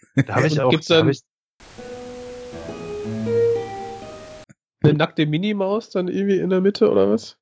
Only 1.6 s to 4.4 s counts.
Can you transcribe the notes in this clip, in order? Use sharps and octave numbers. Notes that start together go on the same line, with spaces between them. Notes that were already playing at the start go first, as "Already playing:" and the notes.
B3
E2
G#4
A2
A#4
G4
D#5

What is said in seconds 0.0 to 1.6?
Da habe ich auch, gibt's da dann- ich,